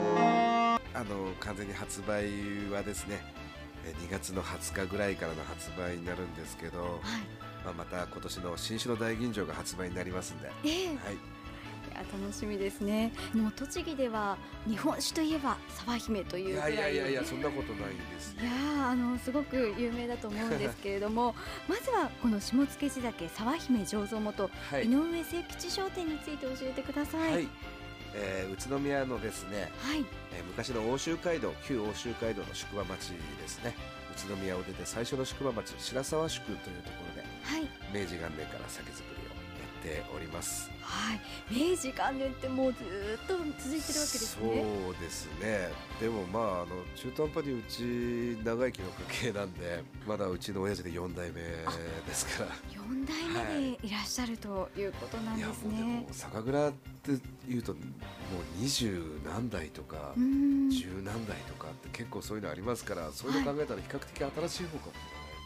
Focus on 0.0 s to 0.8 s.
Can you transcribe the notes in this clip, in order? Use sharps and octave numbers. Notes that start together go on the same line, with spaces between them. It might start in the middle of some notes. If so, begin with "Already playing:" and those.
Already playing: G#2 F3
A#3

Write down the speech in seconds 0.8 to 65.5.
あの完全に発売はですね 2月の20日ぐらいからの発売になるんですけど、はい、まあ、また今年の新種の大吟醸が発売になりますんで、えー、はい。や楽しみですね。もう栃木では日本酒といえば沢姫というい。やいやいやいやそんなことないんです、ね、いやあのすごく有名だと思うんですけれどもまずはこの下野地酒沢姫醸造元、はい、井上清吉商店について教えてください、はいえー、宇都宮のですね、はいえー、昔の奥州街道旧奥州街道の宿場町ですね宇都宮を出て最初の宿場町白沢宿というところで、はい、明治元年から酒造りております。はい、明治元年ってもうずっと続いてるわけですね。そうですね。でもまああの中途半端にうち長生きの家系なんで、まだうちの親父で四代目ですから。四代目でいらっしゃるということなんですね。はい、いやもうでも酒蔵っていうともう二十何代とか十何代とかって結構そういうのありますから、そういうの考えたら比較的新しい方かもしれない。